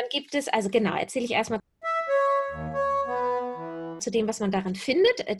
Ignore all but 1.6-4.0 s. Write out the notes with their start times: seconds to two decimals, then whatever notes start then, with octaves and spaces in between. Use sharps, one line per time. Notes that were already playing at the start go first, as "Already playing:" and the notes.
1.84 E5
2.09 C#5
2.50 D#2
2.74 C#5
3.07 B3
3.55 E3